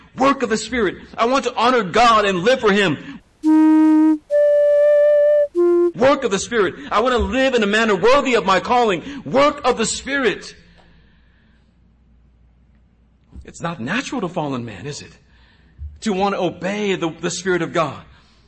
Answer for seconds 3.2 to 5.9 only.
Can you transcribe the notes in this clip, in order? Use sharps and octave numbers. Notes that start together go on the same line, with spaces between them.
D#4
D5
F4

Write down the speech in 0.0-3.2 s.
Work of the Spirit. I want to honor God and live for Him.